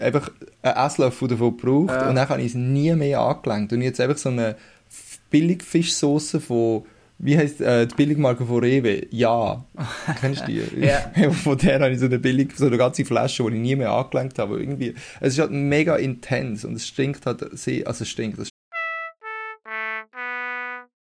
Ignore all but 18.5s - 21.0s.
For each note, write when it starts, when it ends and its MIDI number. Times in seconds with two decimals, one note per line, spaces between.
18.74 19.07 76
19.23 19.52 69
19.67 19.99 57
20.16 20.80 59